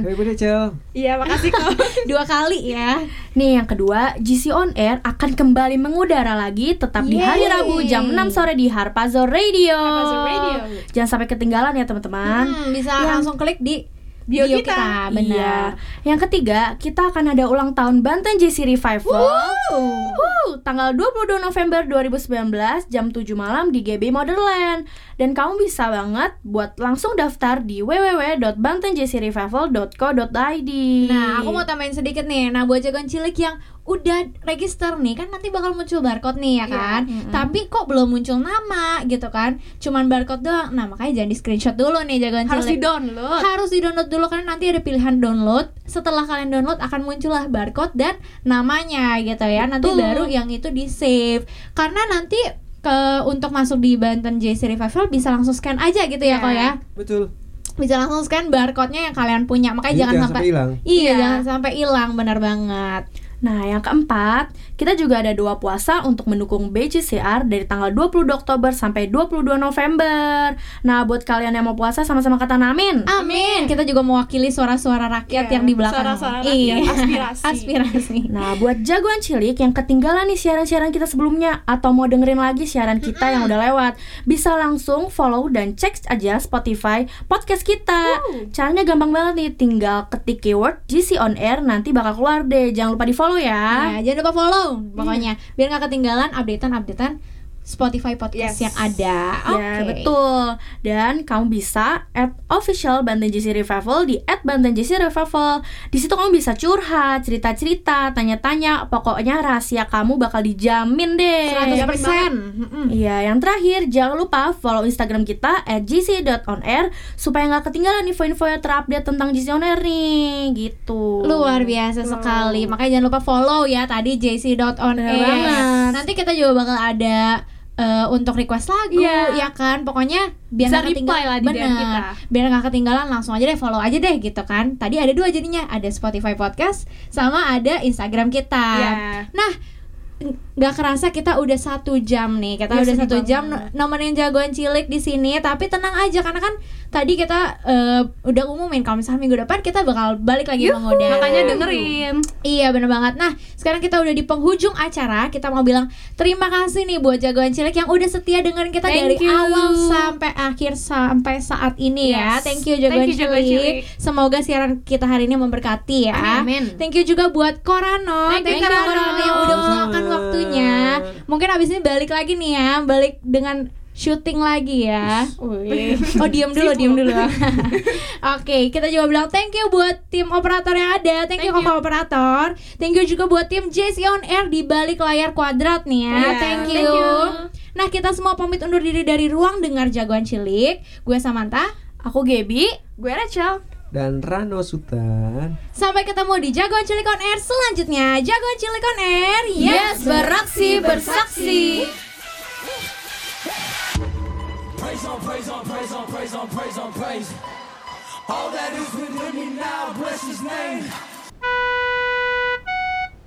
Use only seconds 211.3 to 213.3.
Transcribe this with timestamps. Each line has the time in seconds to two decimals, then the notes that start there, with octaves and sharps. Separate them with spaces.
211.42 B4
212.67 F#5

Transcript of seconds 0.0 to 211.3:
Happy birthday, Cel. Iya, makasih kok. Dua kali ya. Nih yang kedua, GC On Air akan kembali mengudara lagi tetap di hari. Rabu jam 6 sore di Harpazo Radio. Harpazo Radio. Jangan sampai ketinggalan ya teman-teman. Hmm, bisa Yang- langsung klik di Bio bio, kita. kita. Benar. Iya. Yang ketiga, kita akan ada ulang tahun Banten JC Revival. Wuh, tanggal 22 November 2019 jam 7 malam di GB Motherland. Dan kamu bisa banget buat langsung daftar di www.bantenjcrevival.co.id. Nah, aku mau tambahin sedikit nih. Nah, buat jagoan cilik yang udah register nih, kan nanti bakal muncul barcode nih ya kan. Tapi kok belum muncul nama gitu kan? Cuman barcode doang. Nah, makanya jangan di screenshot dulu nih jagoan Harus cilik. di-download. Harus di-download dulu karena nanti ada pilihan download. Setelah kalian download akan muncullah barcode dan namanya gitu ya. Nanti Betul. baru yang itu di-save. Karena nanti ke untuk masuk di Banten JC Revival bisa langsung scan aja gitu ya Ya. kok ya betul bisa langsung scan barcode-nya yang kalian punya makanya Jadi jangan, jangan sampai, sampai hilang. iya Iya. jangan sampai hilang benar banget Nah, yang keempat, kita juga ada dua puasa untuk mendukung BJCR dari tanggal 20 Oktober sampai 22 November. Nah, buat kalian yang mau puasa sama-sama kata amin. amin kita juga mewakili suara-suara rakyat Iya, yang di belakang suara-suara rakyat, Iya. aspirasi. aspirasi Nah, buat jagoan cilik yang ketinggalan nih siaran-siaran kita sebelumnya atau mau dengerin lagi siaran kita yang udah lewat, bisa langsung follow dan cek aja Spotify podcast kita. Caranya gampang banget nih, tinggal ketik keyword GC on air nanti bakal keluar deh. Jangan lupa di follow ya. Nah, jangan lupa follow pokoknya. Biar nggak ketinggalan updatean-updatean Spotify podcast Yes. yang ada. Oke. Ya betul Dan kamu bisa Add official Banten JC Revival Di add Banten JC Revival Di situ kamu bisa curhat Cerita-cerita Tanya-tanya Pokoknya rahasia kamu bakal dijamin deh 100%. Mm-mm. Iya, yang terakhir jangan lupa follow Instagram kita at gc.onair supaya nggak ketinggalan info-info yang terupdate tentang GC On Air nih, gitu. Luar biasa sekali. Makanya jangan lupa follow ya tadi jc.on Bener banget. Nanti kita juga bakal ada eh, untuk request lagu Iya. ya kan. Pokoknya biar nggak ketinggalan lah di Bener. kita. Biar nggak ketinggalan langsung aja deh follow aja deh gitu kan. Tadi ada dua jadinya, ada Spotify podcast sama ada Instagram kita. Iya. Nah, nggak kerasa kita udah satu jam nih kita Iya, udah satu jam banget. nemenin jagoan cilik di sini tapi tenang aja karena kan tadi kita eh, udah umumin kalau misalnya minggu depan kita bakal balik lagi mengudara Makanya dengerin. Iya bener banget Nah sekarang kita udah di penghujung acara Kita mau bilang terima kasih nih buat jagoan cilik Yang udah setia dengerin kita Thank dari you. awal sampai akhir Sampai saat ini ya Yes. Thank you jagoan Thank you, jagoan cilik. cilik. Semoga siaran kita hari ini memberkati ya Amin. Thank you juga buat Korano Thank you, Korano. Yang udah meluangkan Sama-sama. Waktunya Mungkin abis ini balik lagi nih ya Balik dengan syuting lagi ya. Wih. Oh diam dulu, diam dulu. Oke, kita juga bilang thank you buat tim operator yang ada. Thank, you Thank kakak operator. Thank you juga buat tim JC on Air di balik layar kuadrat nih ya. Iya, thank, thank you. you. Nah kita semua pamit undur diri dari ruang dengar jagoan cilik. Gue Samantha. Aku Gebi. Gue Rachel. Dan Rano Sultan. Sampai ketemu di jagoan cilik on air selanjutnya. Jagoan cilik on air. Yes, beraksi bersaksi. Praise on, praise on, praise on, praise on, praise on, praise. All that is within me now, bless his name.